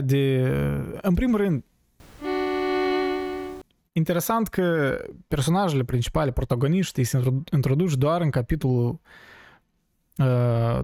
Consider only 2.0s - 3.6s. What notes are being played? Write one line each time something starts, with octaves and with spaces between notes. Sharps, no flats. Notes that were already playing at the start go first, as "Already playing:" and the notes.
D4 F#4